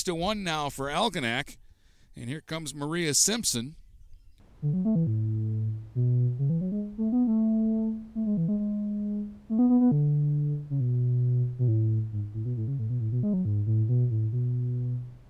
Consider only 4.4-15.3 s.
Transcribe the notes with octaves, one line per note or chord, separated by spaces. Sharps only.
D3
F#3
A3
E3
A2
B2
C#3
E3
F#3
G#3
A3
B3
A3
A3
G#3
E3
G#3
G#3
A3
B3
B3
B3
D3
C#3
B2
B2
A2
G#2
A2
B2
A2
C#3
A2
B2
A2
B2
G#3
F#3
G#2
A2
B2
A2
B2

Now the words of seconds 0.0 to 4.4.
to one now for Algonac. And here comes Maria Simpson,